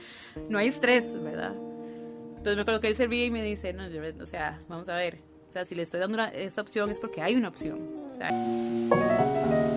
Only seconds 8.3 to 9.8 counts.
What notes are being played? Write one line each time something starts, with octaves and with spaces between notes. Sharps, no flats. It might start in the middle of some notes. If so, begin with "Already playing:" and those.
Already playing: A#2 F#5
A#2
A#2
B1 C#5
D#5
E5
C#3 F#5
E5
D#2
D#5